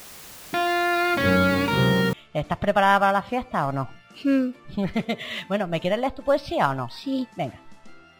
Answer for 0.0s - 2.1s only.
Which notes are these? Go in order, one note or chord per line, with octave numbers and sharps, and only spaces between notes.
F4
F1 F#2 C#4
C#2 C3 F#3 A#4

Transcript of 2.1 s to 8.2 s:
¿Estás preparada para la fiesta o no? Bueno, ¿me quieres leer tu poesía o no? Sí. Venga.